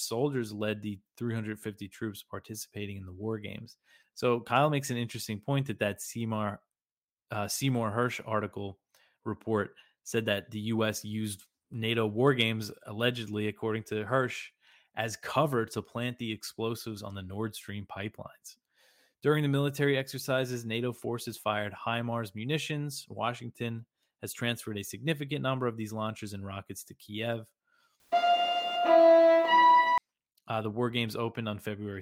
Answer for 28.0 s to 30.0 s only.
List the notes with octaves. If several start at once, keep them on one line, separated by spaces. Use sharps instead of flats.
F5
E4
B5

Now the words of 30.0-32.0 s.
Uh, the war games opened on February